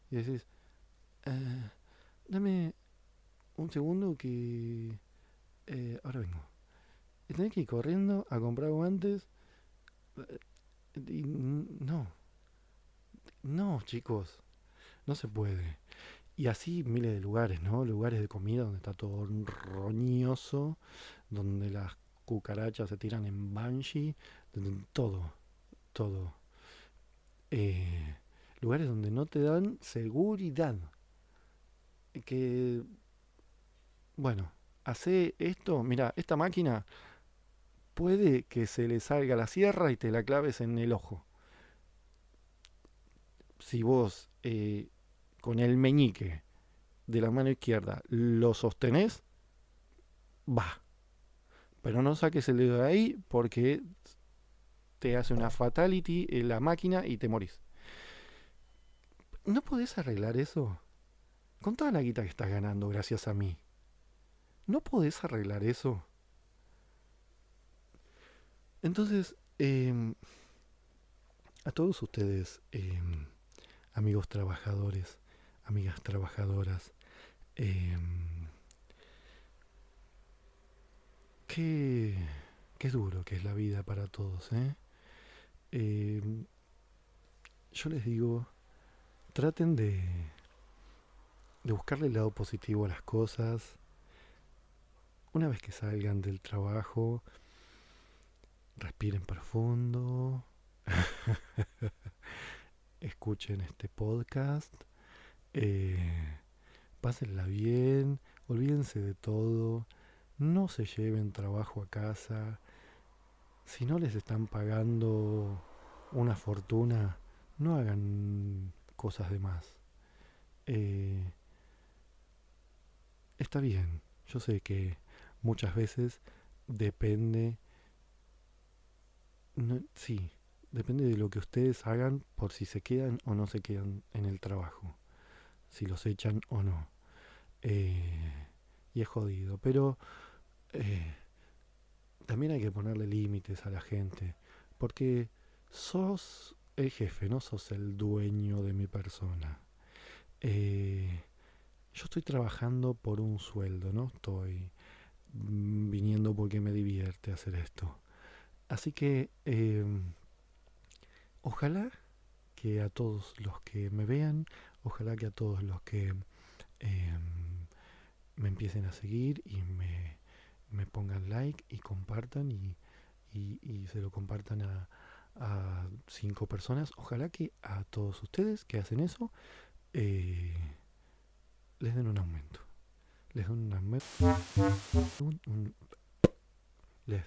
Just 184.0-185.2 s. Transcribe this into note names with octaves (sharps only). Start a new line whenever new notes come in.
F2
G2
E2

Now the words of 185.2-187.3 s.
un, les